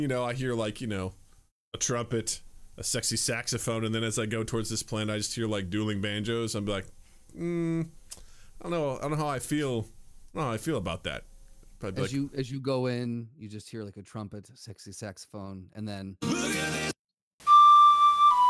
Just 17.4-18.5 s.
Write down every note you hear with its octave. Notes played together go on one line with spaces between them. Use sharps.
D6
B5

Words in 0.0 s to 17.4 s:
You know, I hear like you know, a trumpet, a sexy saxophone, and then as I go towards this planet, I just hear like dueling banjos. I'm like, mm, I don't know. I don't know how I feel. I don't know how I feel about that. But as like, you as you go in, you just hear like a trumpet, sexy saxophone, and then I'd